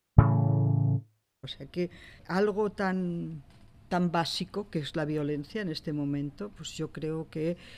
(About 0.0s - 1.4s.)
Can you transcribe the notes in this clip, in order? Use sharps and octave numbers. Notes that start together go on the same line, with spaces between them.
A2 C#3 E3 A3